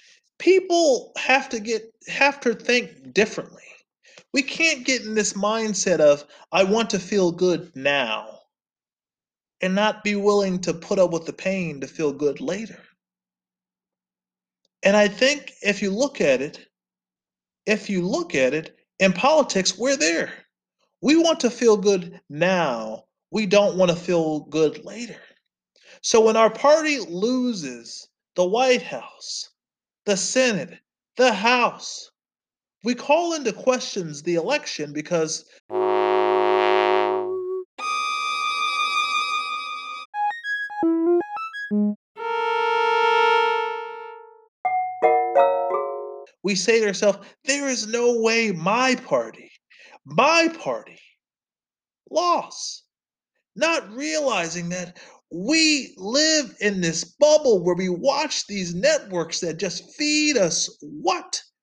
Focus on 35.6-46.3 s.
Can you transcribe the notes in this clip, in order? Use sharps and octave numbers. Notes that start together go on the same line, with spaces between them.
G#2 F#4
D6 D#6
G#5
A#6
G#6
G#5
E4
F4
G#5
E6
G#6
G#3
A4 A#4
F#5
F4 A#4 D#5 F#5
C#5 F5 A#5 E6
F#4 G#4